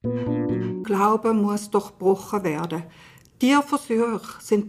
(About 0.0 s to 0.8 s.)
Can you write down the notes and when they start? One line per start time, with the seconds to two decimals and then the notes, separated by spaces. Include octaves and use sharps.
0.04 A#2 B3
0.26 A#2 D4 F4
0.49 A#2 F#3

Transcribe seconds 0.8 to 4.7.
Glaube muss durchbrochen werden. Tierversuche sind